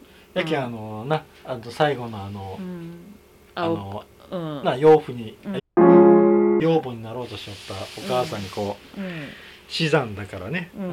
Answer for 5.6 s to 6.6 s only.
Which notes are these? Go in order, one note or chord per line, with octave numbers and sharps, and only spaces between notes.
F3 G#3 C#4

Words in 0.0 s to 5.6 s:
やけんあのなあと最後のあの、うん。あのうん。な養父に、うん。